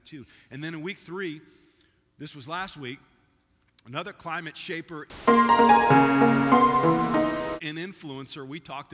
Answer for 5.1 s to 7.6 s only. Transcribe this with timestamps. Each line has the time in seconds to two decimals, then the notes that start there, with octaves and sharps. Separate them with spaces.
5.27 A#3 C6
5.49 A#5
5.59 A#3
5.69 G#5
5.90 C#3
6.21 A#3
6.52 B3 C6
6.83 E3
7.14 D#4